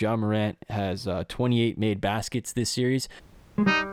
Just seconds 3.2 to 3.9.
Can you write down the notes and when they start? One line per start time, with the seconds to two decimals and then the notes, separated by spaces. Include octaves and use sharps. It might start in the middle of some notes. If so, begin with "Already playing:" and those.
3.58 G#3
3.66 G3 D#4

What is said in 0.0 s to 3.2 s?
Ja Morant has uh, 28 made baskets this series.